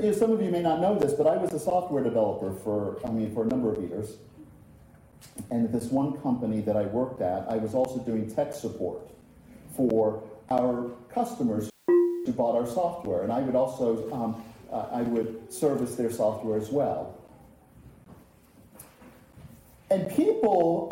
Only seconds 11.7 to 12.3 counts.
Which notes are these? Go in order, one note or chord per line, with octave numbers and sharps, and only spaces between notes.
F4